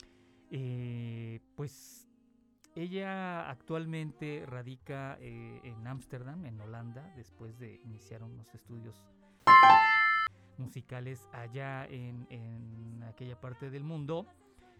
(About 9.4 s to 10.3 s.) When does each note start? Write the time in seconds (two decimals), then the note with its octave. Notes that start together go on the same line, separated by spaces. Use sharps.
9.47 C6 E6 A6 C7
9.63 G5
9.70 A5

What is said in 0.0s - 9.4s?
Eh, pues ella actualmente radica eh, en Ámsterdam, en Holanda, después de iniciar unos estudios